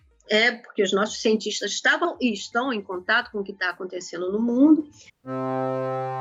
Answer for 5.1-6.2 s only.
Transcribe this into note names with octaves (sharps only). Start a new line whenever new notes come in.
C3 C4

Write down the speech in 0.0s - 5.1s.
é, porque os nossos cientistas estavam e estão em contato com o que está acontecendo no mundo.